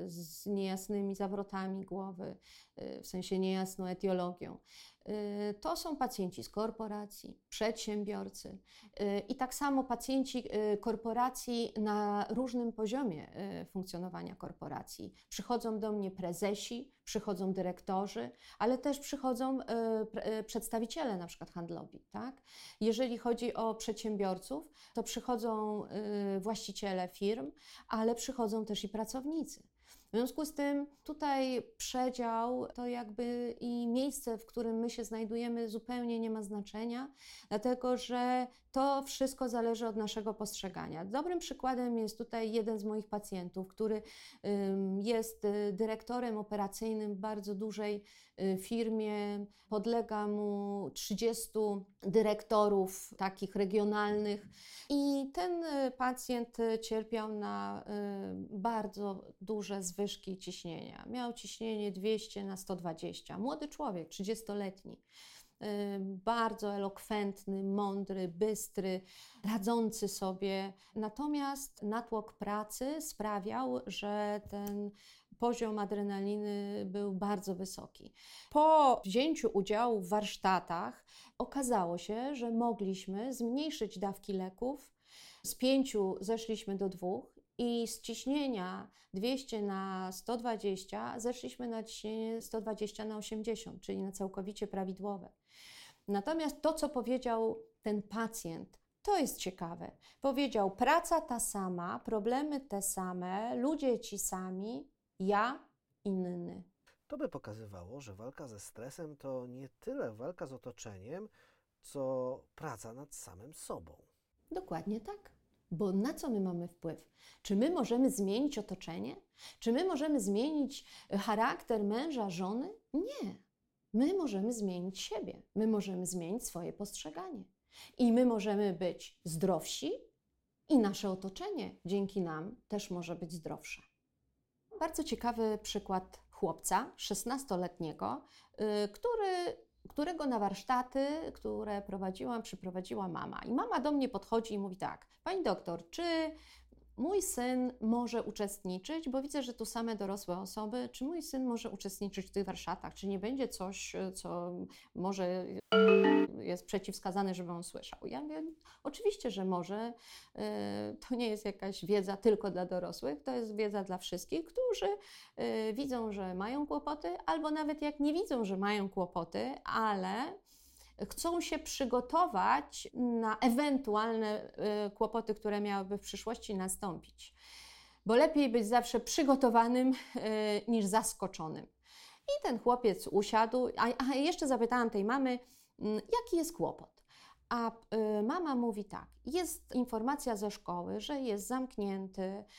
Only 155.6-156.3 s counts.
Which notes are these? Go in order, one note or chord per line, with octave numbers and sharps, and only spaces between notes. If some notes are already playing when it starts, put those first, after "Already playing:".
G3 A4
G4
C4 D4